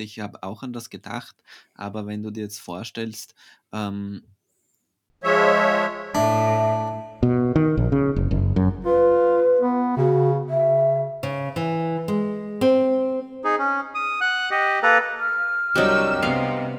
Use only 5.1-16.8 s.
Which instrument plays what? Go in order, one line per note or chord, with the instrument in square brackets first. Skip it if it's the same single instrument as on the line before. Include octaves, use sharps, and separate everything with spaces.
[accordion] F3 G#3 C#5 E5
[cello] A2 [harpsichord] D4 [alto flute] E5
[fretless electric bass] B2
D#3
A#1
C#3
F#1
F#1
F#2
[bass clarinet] F4 [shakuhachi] B4
[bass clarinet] B3
[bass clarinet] C#3 [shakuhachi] F#4
[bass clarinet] C#3 [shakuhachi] E5
[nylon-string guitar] C#3
E3
G#3
C4
[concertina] D#4 G#4
C#4
D#6
F#5 F#6
G4 D#5
A#3 A4 B4 A#5
[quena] F6
[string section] C2 E6 [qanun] F#3 D4 G4 [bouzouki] C4 D#4
[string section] C3 [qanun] B3 F5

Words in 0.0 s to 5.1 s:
Ich habe auch an das gedacht, aber wenn du dir jetzt vorstellst, ähm,